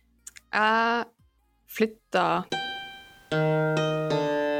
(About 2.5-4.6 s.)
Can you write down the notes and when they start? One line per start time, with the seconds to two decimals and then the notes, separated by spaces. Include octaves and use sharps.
2.52 G5
3.32 D#3
3.77 D#5
4.10 D3